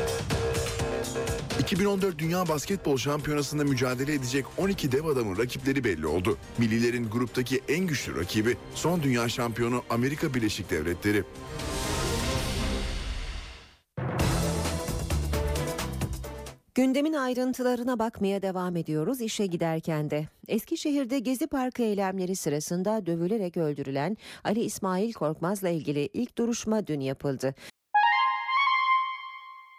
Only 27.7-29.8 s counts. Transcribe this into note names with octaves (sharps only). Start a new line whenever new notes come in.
G#5
A#5
C6
C6
C#6
C6